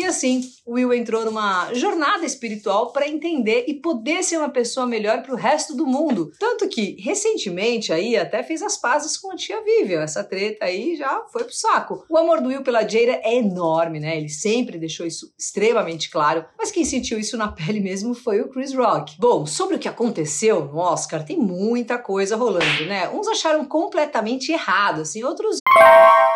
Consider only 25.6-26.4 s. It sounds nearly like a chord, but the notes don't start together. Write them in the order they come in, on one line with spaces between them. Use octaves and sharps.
C6 C#6 E5 G5 A#5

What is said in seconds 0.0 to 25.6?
assim, Will entrou numa jornada espiritual para entender e poder ser uma pessoa melhor para o resto do mundo. Tanto que, recentemente, aí até fez as pazes com a tia Vivian. Essa treta aí já foi pro saco. O amor do Will pela Jada é enorme, né? Ele sempre deixou isso extremamente claro. Mas quem sentiu isso na pele mesmo foi o Chris Rock. Bom, sobre o que aconteceu no Oscar, tem muita coisa rolando, né? Uns acharam completamente errado, assim, outros